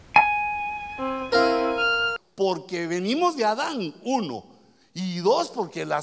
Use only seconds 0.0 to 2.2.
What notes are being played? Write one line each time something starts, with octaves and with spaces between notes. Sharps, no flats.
G#5
C4
C4 E4 A#4 F5
F6